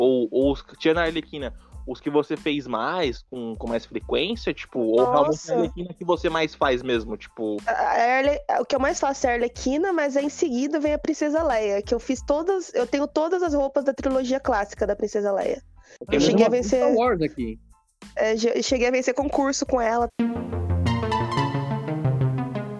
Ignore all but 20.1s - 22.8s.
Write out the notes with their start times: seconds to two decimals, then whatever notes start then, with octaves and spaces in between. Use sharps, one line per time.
20.19 A#3
20.36 F2
20.53 F2
20.70 F2
20.86 A#2 A#5 C6
21.03 A3
21.12 A5 B5
21.20 A#2
21.32 C6
21.37 C#3 A5 B5
21.54 C#3
21.71 A3
21.88 D#3
22.05 C3
22.21 C3
22.38 B3
22.55 G#3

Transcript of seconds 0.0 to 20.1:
Ou, ou os, tirando a Arlequina, os que você fez mais, com, com mais frequência? Tipo, ou realmente a Arlequina que você mais faz mesmo? Tipo, A Arle- O que eu mais faço é a Arlequina, mas aí em seguida vem a Princesa Leia, que eu fiz todas. Eu tenho todas as roupas da trilogia clássica da Princesa Leia. Temos cheguei a vencer- Star Wars aqui. É, cheguei a vencer concurso com ela.